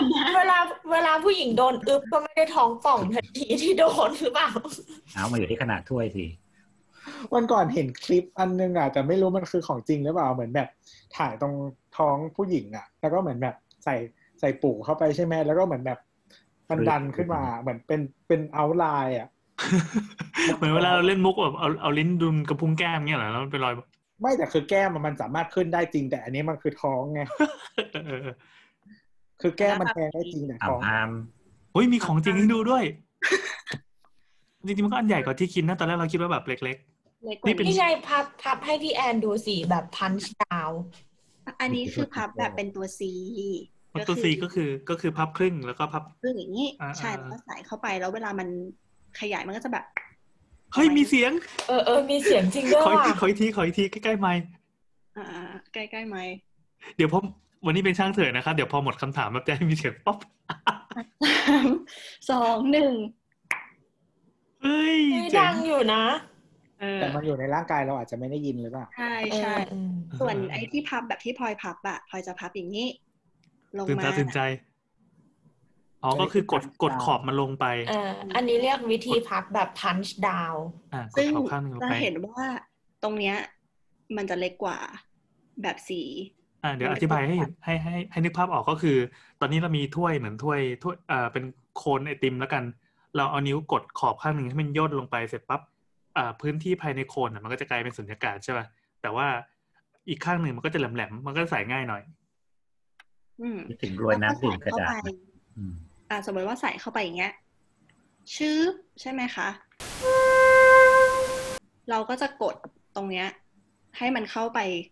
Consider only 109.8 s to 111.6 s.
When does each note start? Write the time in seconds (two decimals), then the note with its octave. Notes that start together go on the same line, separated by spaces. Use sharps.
110.04 C5